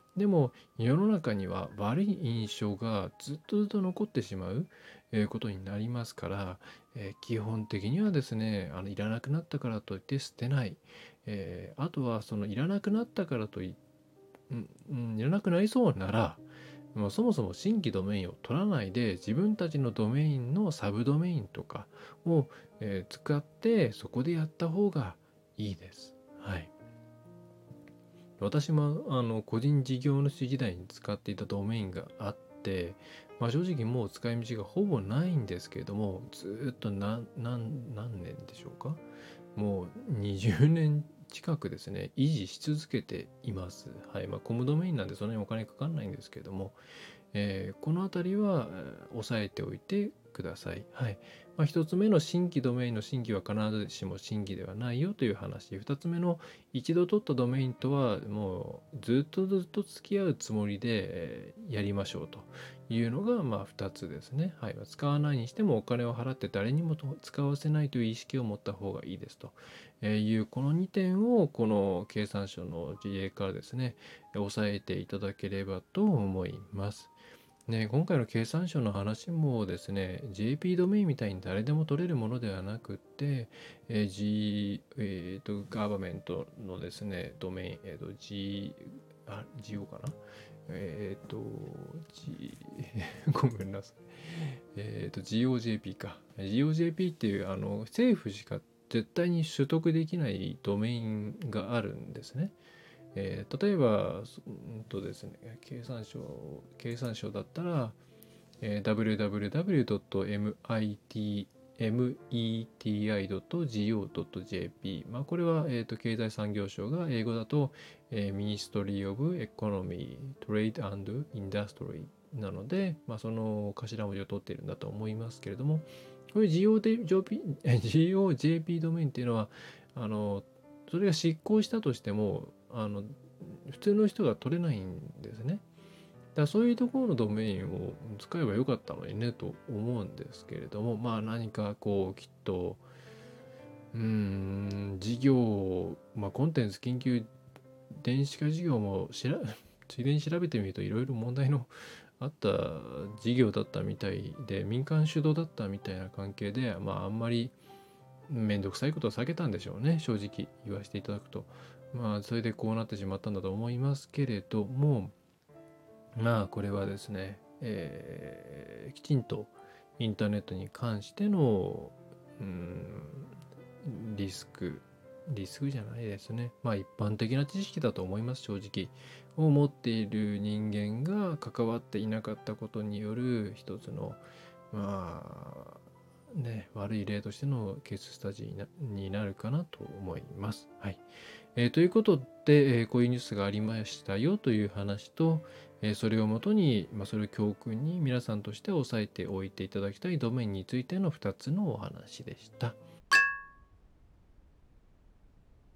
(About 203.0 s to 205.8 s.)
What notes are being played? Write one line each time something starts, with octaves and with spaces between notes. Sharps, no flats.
C#6 G#6 A6 E7